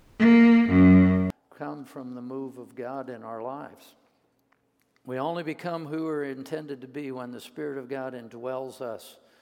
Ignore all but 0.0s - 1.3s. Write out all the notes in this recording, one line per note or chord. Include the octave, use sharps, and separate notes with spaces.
A#3
F#2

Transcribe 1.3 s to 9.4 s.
come from the move of God in our lives. We only become who we're intended to be when the Spirit of God indwells us